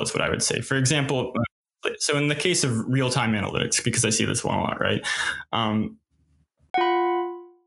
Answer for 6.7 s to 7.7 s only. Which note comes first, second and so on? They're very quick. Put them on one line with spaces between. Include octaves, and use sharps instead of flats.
F#5 F4 B5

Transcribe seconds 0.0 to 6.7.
Is what I would say. For example. So in the case of real-time analytics, because I see this one a lot, right? Um,